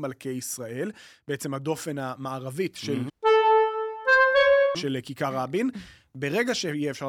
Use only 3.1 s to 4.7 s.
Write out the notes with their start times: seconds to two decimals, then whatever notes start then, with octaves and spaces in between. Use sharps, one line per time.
3.25 A4
4.07 C5
4.35 C#5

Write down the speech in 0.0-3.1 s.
מלכי ישראל, בעצם הדופן המערבית של, mm-hmm.